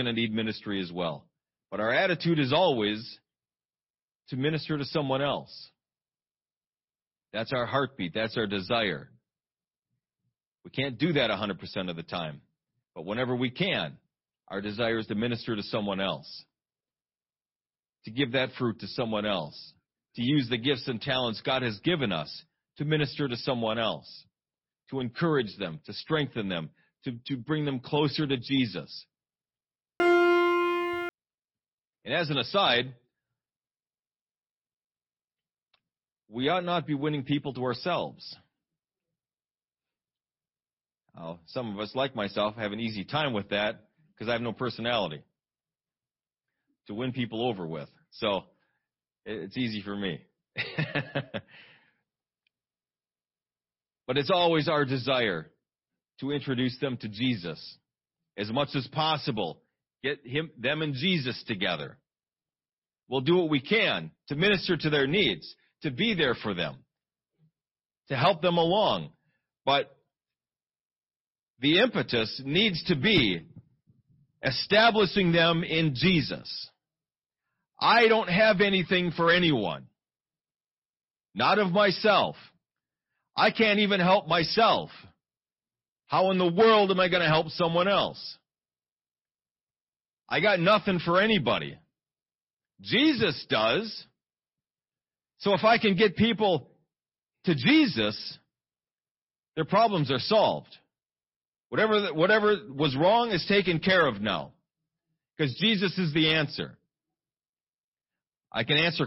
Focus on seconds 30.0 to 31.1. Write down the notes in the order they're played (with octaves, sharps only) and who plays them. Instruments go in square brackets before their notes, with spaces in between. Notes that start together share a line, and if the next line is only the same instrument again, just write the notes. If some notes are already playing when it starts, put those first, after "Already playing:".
Already playing: [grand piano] F4